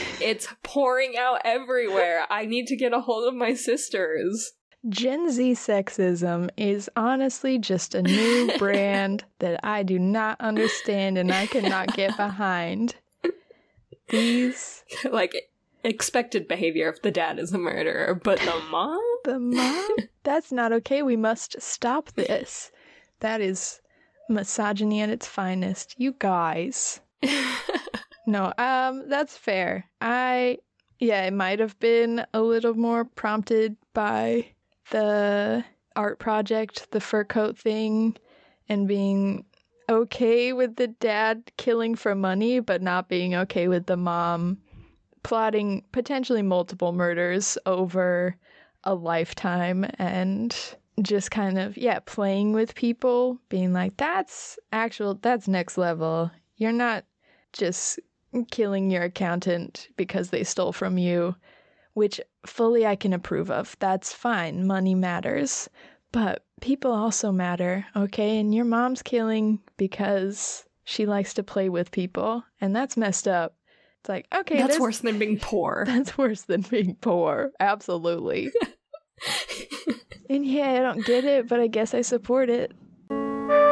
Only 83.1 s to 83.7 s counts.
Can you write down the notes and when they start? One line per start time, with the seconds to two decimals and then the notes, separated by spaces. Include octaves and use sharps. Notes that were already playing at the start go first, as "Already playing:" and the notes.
Already playing: A3 C#4
83.48 D5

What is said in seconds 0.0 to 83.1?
It's pouring out everywhere. I need to get a hold of my sisters. Gen Z sexism is honestly just a new brand that I do not understand and I cannot get behind. These, like, expected behavior if the dad is a murderer, but the mom? the mom, that's not okay. We must stop this. That is misogyny at its finest. You guys. no, um, that's fair. I, yeah, it might have been a little more prompted by the art project, the fur coat thing, and being okay with the dad killing for money, but not being okay with the mom plotting potentially multiple murders over a lifetime and just kind of yeah playing with people being like that's actual that's next level. You're not just killing your accountant because they stole from you which fully i can approve of. That's fine. Money matters. But people also matter okay? And your mom's killing because she likes to play with people and that's messed up. It's like okay That's worse than being poor. that's worse than being poor. Absolutely and yeah i don't get it but i guess i support it